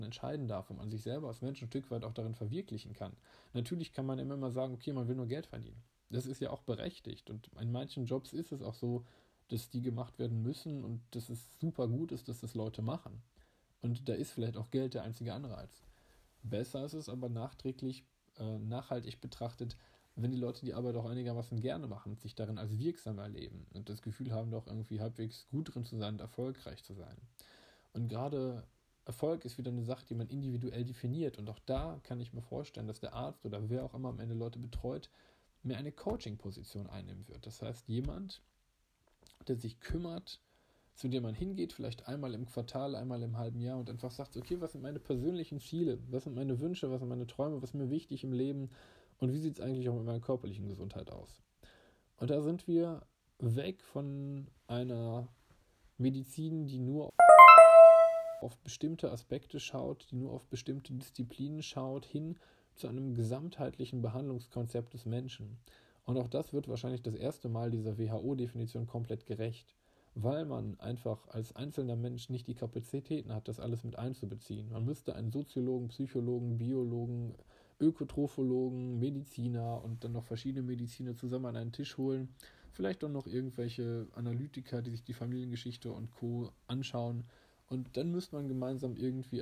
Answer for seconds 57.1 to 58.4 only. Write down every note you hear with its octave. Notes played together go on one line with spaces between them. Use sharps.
F5
D#5
C6
E6
E5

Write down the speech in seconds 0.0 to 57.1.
entscheiden darf, ob man sich selber als Mensch ein Stück weit auch darin verwirklichen kann. Natürlich kann man immer mal sagen, okay, man will nur Geld verdienen. Das ist ja auch berechtigt und in manchen Jobs ist es auch so, dass die gemacht werden müssen und dass es super gut ist, dass das Leute machen. Und da ist vielleicht auch Geld der einzige Anreiz. Besser ist es aber nachträglich, äh, nachhaltig betrachtet, wenn die Leute die Arbeit auch einigermaßen gerne machen sich darin als wirksam erleben und das Gefühl haben, doch irgendwie halbwegs gut drin zu sein und erfolgreich zu sein. Und gerade Erfolg ist wieder eine Sache, die man individuell definiert. Und auch da kann ich mir vorstellen, dass der Arzt oder wer auch immer am Ende Leute betreut, mehr eine Coaching-Position einnehmen wird. Das heißt, jemand, der sich kümmert, zu dem man hingeht, vielleicht einmal im Quartal, einmal im halben Jahr und einfach sagt, okay, was sind meine persönlichen Ziele, was sind meine Wünsche, was sind meine Träume, was ist mir wichtig im Leben? Und wie sieht es eigentlich auch mit meiner körperlichen Gesundheit aus. Und da sind wir weg von einer Medizin, die nur